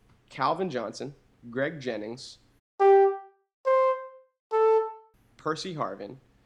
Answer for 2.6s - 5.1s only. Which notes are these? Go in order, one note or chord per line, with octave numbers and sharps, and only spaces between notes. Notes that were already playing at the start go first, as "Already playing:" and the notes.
G4
C5
A4